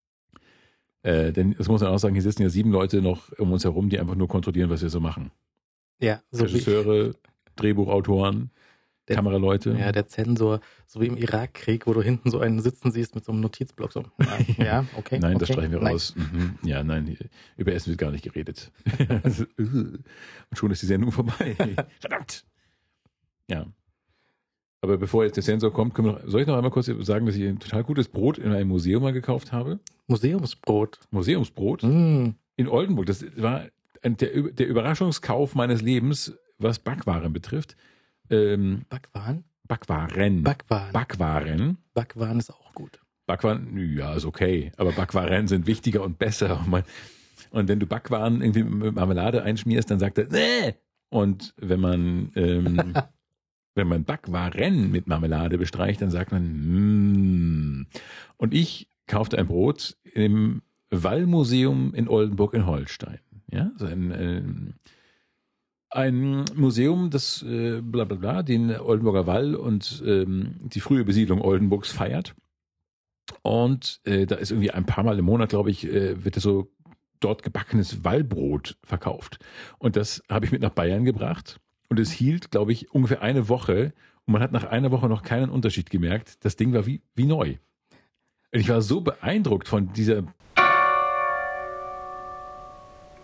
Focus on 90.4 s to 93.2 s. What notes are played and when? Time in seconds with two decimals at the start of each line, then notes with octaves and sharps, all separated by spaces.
90.57 F#4 C#5 D5 F5 F#5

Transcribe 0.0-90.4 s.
Äh, denn das muss man auch sagen, hier sitzen ja sieben Leute noch um uns herum, die einfach nur kontrollieren, was wir so machen. Ja, so Regisseure, Drehbuchautoren, Der- Kameraleute. ja, der Zensor, so wie im Irakkrieg, wo du hinten so einen sitzen siehst mit so einem Notizblock. So, ja, ja okay. Nein, okay, das streichen wir nein. raus. Mhm. Ja, nein, über Essen wird gar nicht geredet. Und schon ist die Sendung vorbei. Verdammt! Ja. Aber bevor jetzt der Sensor kommt, können wir noch, soll ich noch einmal kurz sagen, dass ich ein total gutes Brot in einem Museum mal gekauft habe? Museumsbrot. Museumsbrot Mm. in Oldenburg. Das war ein, der, der Überraschungskauf meines Lebens, was Backwaren betrifft. Ähm, Backwaren? Backwaren. Backwaren. Backwaren. Backwaren ist auch gut. Backwaren, ja, ist okay. Aber Backwaren sind wichtiger und besser. Und wenn du Backwaren irgendwie mit Marmelade einschmierst, dann sagt er, nee. Und wenn man, ähm, wenn man Backwaren mit Marmelade bestreicht, dann sagt man, mm. Und ich kaufte ein Brot im Wallmuseum in Oldenburg in Holstein. Ja, so ein, ähm, ein Museum, das äh, bla bla bla, den Oldenburger Wall und ähm, die frühe Besiedlung Oldenburgs feiert. Und äh, da ist irgendwie ein paar Mal im Monat, glaube ich, äh, wird so dort gebackenes Wallbrot verkauft. Und das habe ich mit nach Bayern gebracht. Und es hielt, glaube ich, ungefähr eine Woche. Und man hat nach einer Woche noch keinen Unterschied gemerkt. Das Ding war wie, wie neu. Und ich war so beeindruckt von dieser,